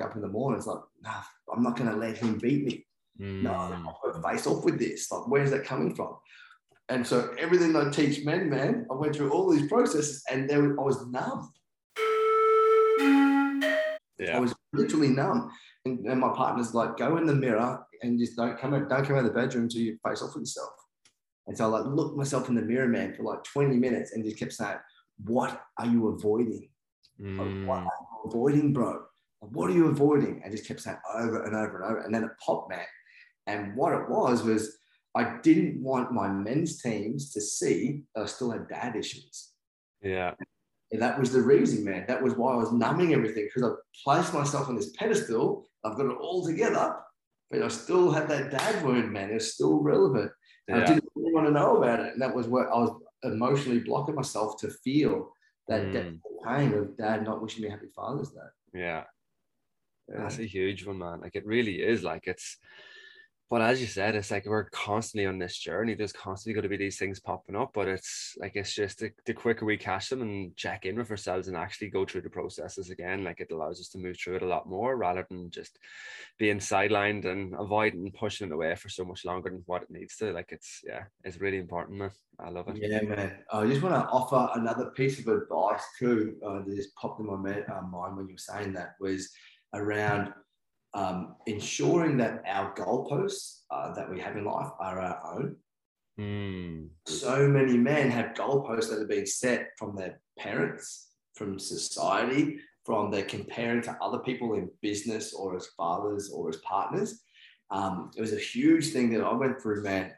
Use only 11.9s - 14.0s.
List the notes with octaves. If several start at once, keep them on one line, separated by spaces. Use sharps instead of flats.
A4
C#4
D#5